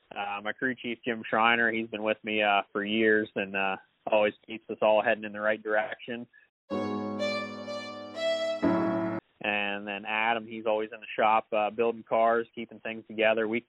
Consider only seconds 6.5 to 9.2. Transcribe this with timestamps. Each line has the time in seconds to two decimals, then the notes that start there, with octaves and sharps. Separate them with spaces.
6.70 G#2 G#3 B3 F#4 C#5
7.19 D5
7.67 D5
8.15 E5
8.62 B1 A2 F#3 C#4 E4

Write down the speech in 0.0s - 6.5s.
Uh, my crew chief Jim Schreiner, he's been with me uh, for years and uh, always keeps us all heading in the right direction.